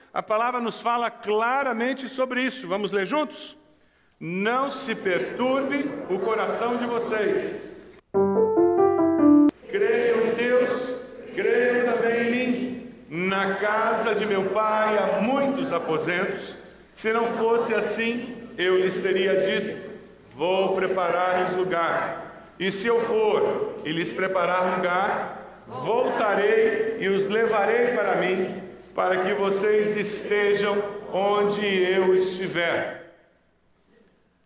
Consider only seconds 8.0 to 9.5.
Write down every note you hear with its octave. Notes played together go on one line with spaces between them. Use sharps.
G3
A4
F4
G4
E4
D4